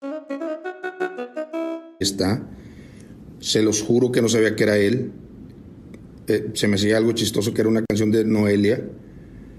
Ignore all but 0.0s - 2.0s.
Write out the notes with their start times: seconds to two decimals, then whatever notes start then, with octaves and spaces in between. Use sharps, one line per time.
0.03 C#4
0.12 D#4
0.30 C#4
0.41 E4
0.48 D#4
0.65 F#4
0.83 F#4
1.00 F#4
1.18 B3
1.36 D#4
1.54 E4